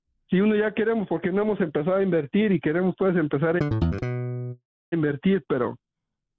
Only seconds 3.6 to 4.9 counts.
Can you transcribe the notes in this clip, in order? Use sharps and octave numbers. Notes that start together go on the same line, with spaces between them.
D3
A2
E2
G2
B2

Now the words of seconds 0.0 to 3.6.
si uno ya queremos, porque no hemos empezado a invertir y queremos pues empezar a